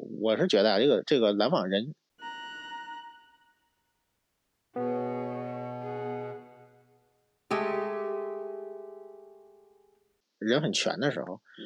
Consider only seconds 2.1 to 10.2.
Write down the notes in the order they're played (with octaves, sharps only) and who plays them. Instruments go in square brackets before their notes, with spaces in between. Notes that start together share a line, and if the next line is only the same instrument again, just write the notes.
[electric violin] A#5 F#6
[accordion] B2 [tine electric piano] B3 [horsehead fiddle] G#4 C#5
[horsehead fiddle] G#4 F#5
[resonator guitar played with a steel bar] G#3 A3 G4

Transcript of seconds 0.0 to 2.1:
我是觉得啊，这个这个篮网人